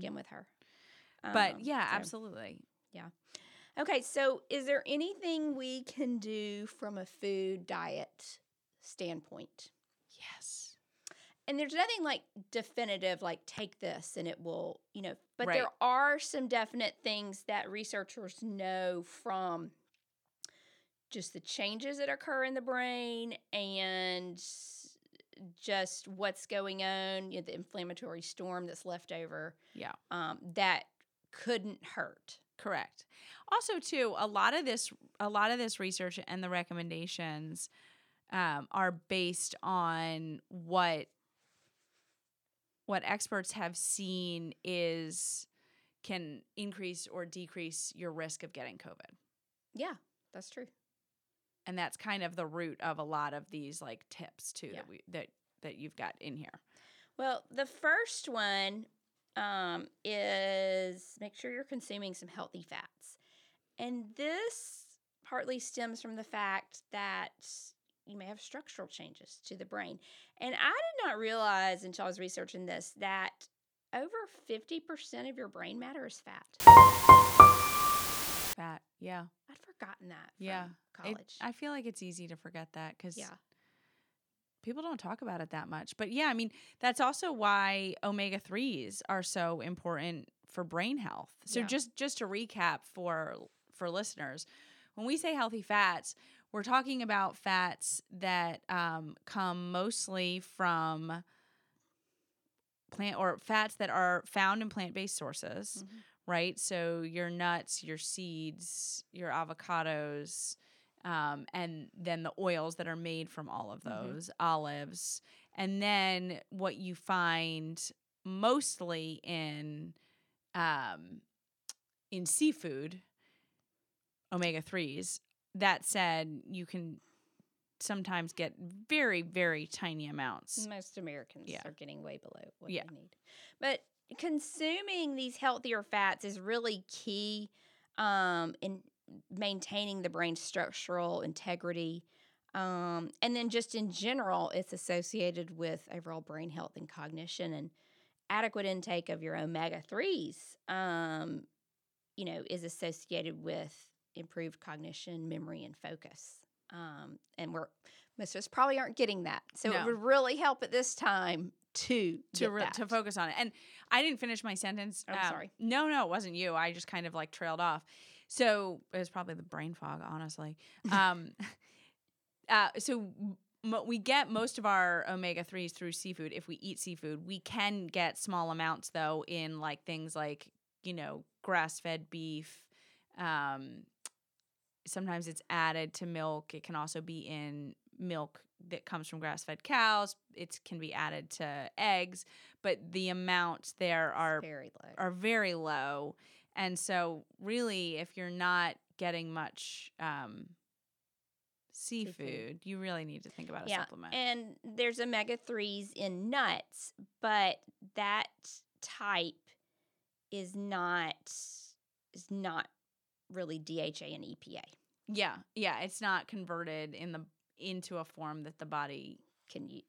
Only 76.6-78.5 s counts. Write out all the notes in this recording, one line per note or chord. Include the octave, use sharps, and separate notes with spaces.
A#5
C6
C6
D6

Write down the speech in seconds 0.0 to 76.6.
check in with her. but Um, yeah, so- absolutely. Yeah. Okay, so is there anything we can do from a food diet standpoint? Yes. and there's nothing like definitive like take this and it will you know but Right. there are some definite things that researchers know from just the changes that occur in the brain and just what's going on you know, the inflammatory storm that's left over Yeah. um, that couldn't hurt Correct. Also, too, a lot of this, a lot of this research and the recommendations um, are based on what what experts have seen is can increase or decrease your risk of getting COVID, yeah that's true and that's kind of the root of a lot of these like tips too Yeah. that we that that you've got in here. Well, the first one um, is make sure you're consuming some healthy fats. And this partly stems from the fact that you may have structural changes to the brain. And I did not realize until I was researching this that over 50% of your brain matter is fat.